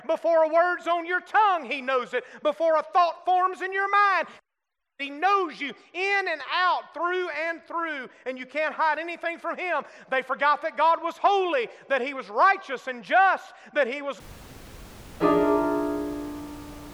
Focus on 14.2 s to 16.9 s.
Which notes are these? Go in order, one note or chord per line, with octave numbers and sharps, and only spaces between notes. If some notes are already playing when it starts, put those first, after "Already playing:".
D4 D#4 F4 G#4 A#4 E5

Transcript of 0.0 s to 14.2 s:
Before a word's on your tongue, He knows it. Before a thought forms in your mind, he knows you in and out, through and through, and you can't hide anything from Him. They forgot that God was holy, that He was righteous and just, that He was